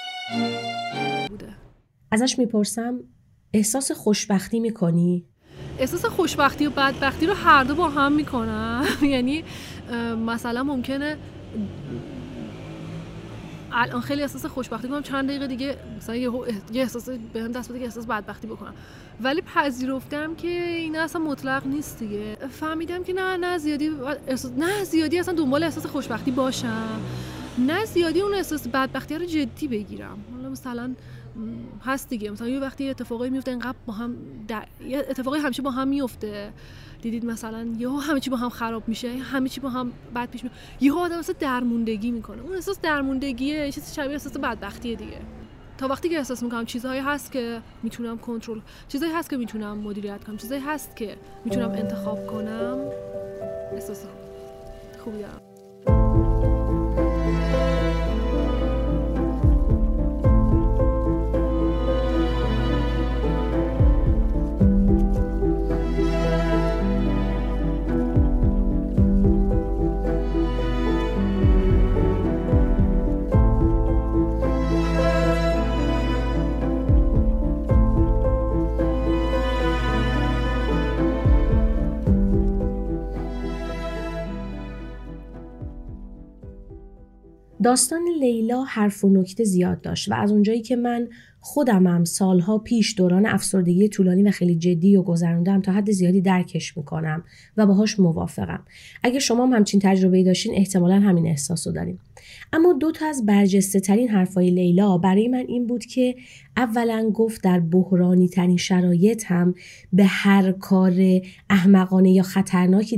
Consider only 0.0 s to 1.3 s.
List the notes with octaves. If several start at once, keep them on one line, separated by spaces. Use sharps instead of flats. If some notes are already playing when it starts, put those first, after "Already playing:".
Already playing: F#5
A#2 G3 A#3 D4 F5
C#3 F3 A#3 D4 G5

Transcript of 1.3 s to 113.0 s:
بوده. ازش می‌پرسم احساس خوشبختی می‌کنی؟ احساس خوشبختی و بدبختی رو هر دو با هم می‌کنم. یعنی مثلا ممکنه الان خیلی احساس خوشبختی کنم. چند دقیقه دیگه مثلا یه احساس به هم دست بده که احساس بدبختی بکنم. ولی پذیرفتم که این اصلا مطلق نیست دیگه. فهمیدم که نه نه زیادی احساس نه زیادی اصلا دنبال احساس خوشبختی باشم. نه زیادی اون احساس بدبختی رو جدی بگیرم. حالا مثلا هست دیگه. مثلا یه وقتی اتفاقایی میفته اینقدر با هم در... اتفاقی همیشه با هم میفته دیدید مثلا یهو همه چی با هم خراب میشه همه چی با هم بد پیش میره یهو آدم اصلا درموندگی می‌کنه. اون احساس درموندگیه چیز شبیه احساس بدبختیه دیگه. تا وقتی که احساس می‌کنم چیزهایی هست که می‌تونم کنترل چیزهایی هست که می‌تونم مدیریت کنم چیزهایی هست که می‌تونم انتخاب کنم احساس خوبی داستان لیلا حرف و نکته زیاد داشت و از اونجایی که من خودمم سالها پیش دوران افسردگی طولانی و خیلی جدی و گذروندم تا حد زیادی درکش می‌کنم و باهاش موافقم. اگه شما هم همچین تجربه داشتین احتمالا همین احساس رو داریم اما دو تا از برجسته ترین حرفای لیلا برای من این بود که اولا گفت در بحرانی ترین شرایط هم به هر کار احمقانه یا خطرناکی